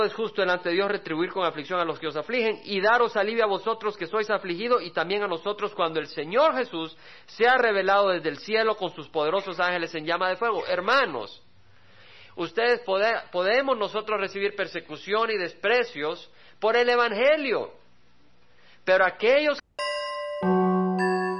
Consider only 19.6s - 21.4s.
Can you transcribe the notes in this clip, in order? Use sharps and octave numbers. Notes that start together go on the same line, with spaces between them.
D5 C6 B6
F#3 F#4
F#4 B5 G#6 A6